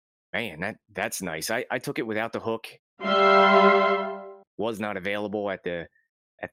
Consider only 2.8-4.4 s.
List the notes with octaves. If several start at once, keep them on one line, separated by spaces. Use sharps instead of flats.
G3 E5 F5 C6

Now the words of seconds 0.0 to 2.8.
Man, that that's nice. I, I took it without the hook.